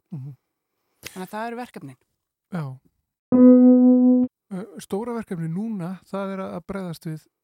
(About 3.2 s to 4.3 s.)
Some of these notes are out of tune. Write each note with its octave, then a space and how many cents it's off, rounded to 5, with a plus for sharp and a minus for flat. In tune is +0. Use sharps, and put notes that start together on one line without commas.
B3 +25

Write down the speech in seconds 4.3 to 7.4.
Stóra verkefni núna, það er að bregðast við